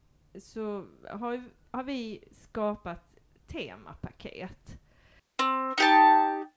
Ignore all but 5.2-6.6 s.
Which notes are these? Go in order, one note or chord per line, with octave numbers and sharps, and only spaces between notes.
C4
D#4 G4 A5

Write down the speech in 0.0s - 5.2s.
så har, har vi skapat temapaket